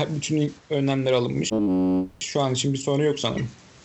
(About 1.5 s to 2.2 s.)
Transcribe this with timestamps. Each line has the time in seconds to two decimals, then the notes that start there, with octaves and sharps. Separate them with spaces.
1.51 A2
1.59 G#2
1.67 F#2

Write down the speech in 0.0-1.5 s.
Bütün önlemler alınmış.